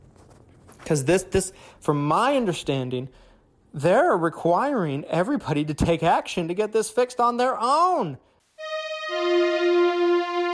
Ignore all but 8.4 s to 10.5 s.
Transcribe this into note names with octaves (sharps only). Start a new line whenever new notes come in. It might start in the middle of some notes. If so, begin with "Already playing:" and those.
D#5
F4
F4